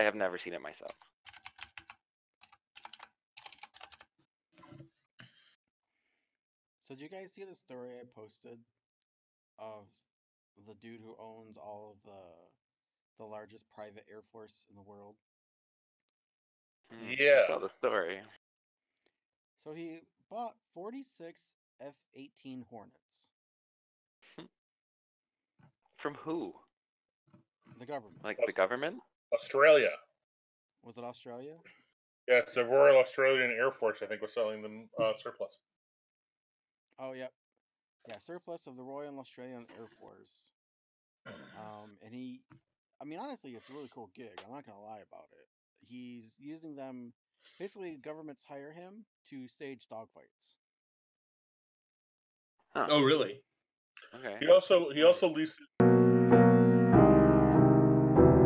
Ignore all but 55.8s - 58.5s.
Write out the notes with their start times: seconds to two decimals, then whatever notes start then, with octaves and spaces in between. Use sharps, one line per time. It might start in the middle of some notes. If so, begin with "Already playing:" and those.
Already playing: B2 F#3 A#3
56.31 B2 F#3 A#3
56.93 C2 C3 D#3 G#3
57.53 C2 C3 D#3 G#3
58.16 E1 D2 C3 E3